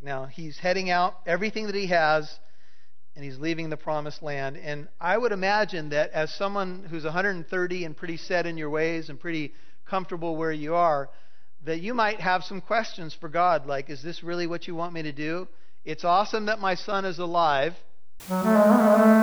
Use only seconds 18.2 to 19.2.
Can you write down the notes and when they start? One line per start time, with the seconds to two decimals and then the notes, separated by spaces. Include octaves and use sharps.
18.29 F#3
18.43 A3
18.57 G#3
18.72 B3
18.80 A3
18.88 G#3
18.96 A3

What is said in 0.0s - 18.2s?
Now, he's heading out everything that he has, and he's leaving the promised land. And I would imagine that as someone who's 130 and pretty set in your ways and pretty comfortable where you are, that you might have some questions for God, like, is this really what you want me to do? It's awesome that my son is alive.